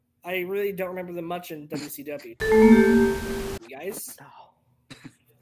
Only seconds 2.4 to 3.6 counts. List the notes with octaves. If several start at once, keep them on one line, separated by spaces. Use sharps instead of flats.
A4
A3
A#3
G4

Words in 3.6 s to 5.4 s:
You guys,